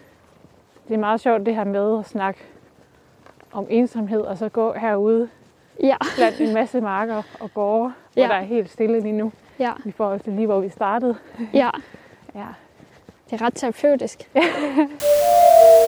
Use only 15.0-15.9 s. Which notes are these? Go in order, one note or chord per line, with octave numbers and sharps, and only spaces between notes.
D5
F5
E5
A#4